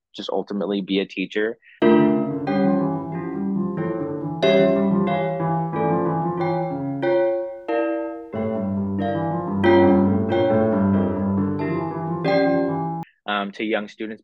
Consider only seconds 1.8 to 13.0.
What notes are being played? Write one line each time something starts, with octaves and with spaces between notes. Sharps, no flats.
D3 A3 D4 F4 A#4 E5
D3
C#3
D3
G3 C#4 G4 C#5 G5
F3
E3
E3
F3 C#4 E4 G4
G3
F3
F3 A#3 E4 A4 C#5 G5
D3
E3
G3 C#4 G4 C#5 E5
F3
G3
F3
E3 G4 C#5 F5
E3
E3 A3 C#4 F4 A4 D5
F3
E3
F3
E3 F4 C#5 G5
C#3
F4 C#5 G5
E4 A#4 D5 F5 A5
A2 G4 C#5 E5 G5
G2
G2
D3 E4 A#4 D5 F5
E3
F3
G2
G2 A#3 C#4 F4 C#5 G5
F2
G2
A2
A#2 D4 F4 C#5 G5
A2
G2
F2 D4 F4 A#4 C#5 E5
G2
D3
E4 G4 A#4 E5 A5
F3
E3
E3
F3
F3 C#4 G4 D5 G5
F3
E3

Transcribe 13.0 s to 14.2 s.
um, to young students.